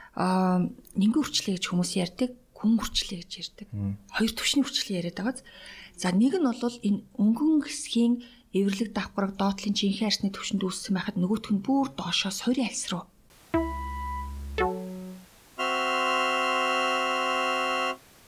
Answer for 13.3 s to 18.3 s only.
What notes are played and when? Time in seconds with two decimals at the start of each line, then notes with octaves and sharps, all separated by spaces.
13.54 C#2 E4 B5
14.58 F#3 F#4 A4
15.59 C4 F#4 E5 C6 F6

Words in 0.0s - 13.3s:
нэгэн үрчлээ гэж хүмүүс ярьдаг хүн хүрчлээ гэж ярьдаг. Хоёр төвшний хүрчлээ яриад байгааз. За нэг нь бол энэ өнгөн хэсгийн эвэрлэг давхраг доотлын жинхэнэ арсны төвшөнд үүссэн байхад нөгөөх нь бүр доошоо сорийн альс руу